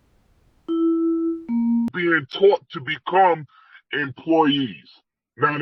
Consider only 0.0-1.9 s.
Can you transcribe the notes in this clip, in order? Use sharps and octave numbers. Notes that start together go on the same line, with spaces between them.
E4
A#3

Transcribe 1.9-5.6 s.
being taught to become employees, not